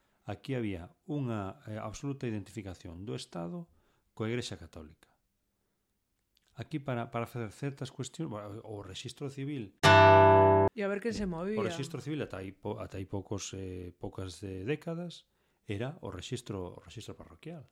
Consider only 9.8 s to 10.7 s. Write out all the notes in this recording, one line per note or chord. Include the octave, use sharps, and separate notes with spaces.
G2 E3 D4 E4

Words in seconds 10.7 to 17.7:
E a ver que se movía o rexistro civil ata aí, po, ata aí poucos eh, poucas eh, décadas era o rexistro o rexistro parroquial.